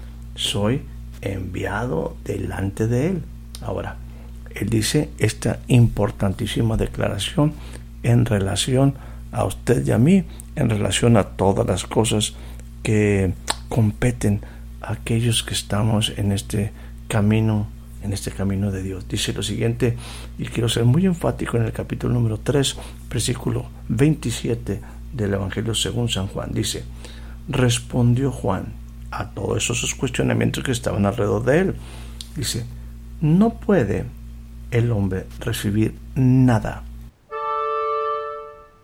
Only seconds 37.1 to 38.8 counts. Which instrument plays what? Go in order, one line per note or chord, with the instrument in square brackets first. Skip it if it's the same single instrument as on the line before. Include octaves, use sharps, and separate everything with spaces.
[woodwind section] A4 [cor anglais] D5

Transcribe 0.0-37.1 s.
soy enviado delante de Él. Ahora, Él dice esta importantísima declaración en relación a usted y a mí, en relación a todas las cosas que competen a aquellos que estamos en este camino, en este camino de Dios. Dice lo siguiente, y quiero ser muy enfático en el capítulo número 3, versículo 27 del Evangelio según San Juan. Dice, respondió Juan, a todos esos cuestionamientos que estaban alrededor de él. Dice, no puede el hombre recibir nada